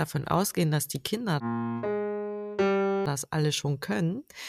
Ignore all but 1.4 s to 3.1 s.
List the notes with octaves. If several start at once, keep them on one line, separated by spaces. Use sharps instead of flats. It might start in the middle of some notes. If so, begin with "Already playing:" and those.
Already playing: A#2
G#3
G3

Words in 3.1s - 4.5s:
das alle schon können,